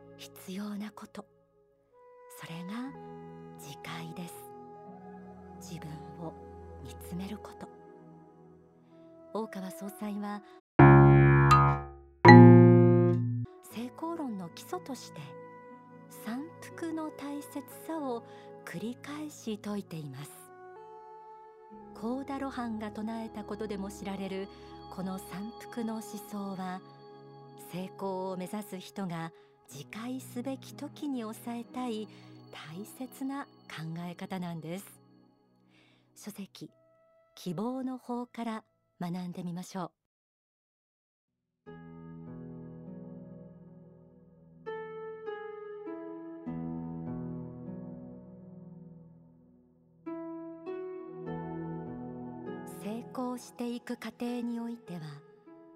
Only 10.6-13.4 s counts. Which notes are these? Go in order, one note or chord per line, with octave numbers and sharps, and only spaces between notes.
C#2
D#6
A#2 F3 B3